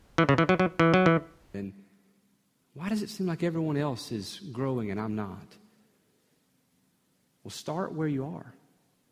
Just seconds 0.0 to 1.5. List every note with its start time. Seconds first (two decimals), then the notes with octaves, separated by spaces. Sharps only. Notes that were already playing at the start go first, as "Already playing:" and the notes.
0.18 E3
0.29 C#3
0.38 E3
0.49 F#3
0.59 F#3
0.79 E3
0.94 F#3
1.06 E3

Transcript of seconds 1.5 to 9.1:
And why does it seem like everyone else is growing and I'm not? Well, start where you are.